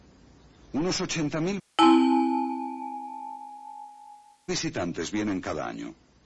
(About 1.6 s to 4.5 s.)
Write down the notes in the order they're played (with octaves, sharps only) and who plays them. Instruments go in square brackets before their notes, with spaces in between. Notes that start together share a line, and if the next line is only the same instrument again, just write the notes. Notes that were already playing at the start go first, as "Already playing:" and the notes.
[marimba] C4 E4 [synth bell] G#5 A5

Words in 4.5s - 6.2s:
visitantes vienen cada año.